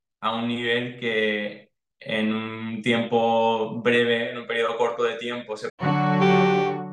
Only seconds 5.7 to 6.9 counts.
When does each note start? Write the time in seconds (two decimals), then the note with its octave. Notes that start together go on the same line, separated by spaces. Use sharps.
5.81 D3 F#3 F#4
6.21 G4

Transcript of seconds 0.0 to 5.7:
a un nivel que en un tiempo breve, en un periodo corto de tiempo se